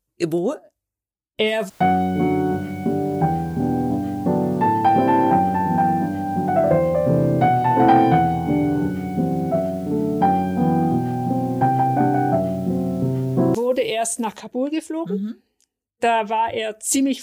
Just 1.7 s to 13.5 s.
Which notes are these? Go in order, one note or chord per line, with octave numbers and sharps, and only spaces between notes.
F#2 F#5
D3 F#3
G2
D3 G3
E2 G5
B2 G3 B3 D4
G2
D3 F#3 B3 D4
A2 A5
G5
G3 C4 E4
A5
F#2 G5
A5
E3 B3
G5
G2
D3 F#3
F#5
E5
D5
E2 C5
D5
C3 E3 A3 D4
B2 F#5
A5
A3 C4 E4 F#5
G5
E2 F#5
D3 G3 D4
F#2
E3 G3 C4
F#2 E5
D3 A3
F#2 G5
E3 B3
B2
F#3 C4
C3 G5
G5
G3 D4 F#5
F#5
F#2 E5
F#3 C4
C3
F#3 C4 E4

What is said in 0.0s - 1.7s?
Wo? Er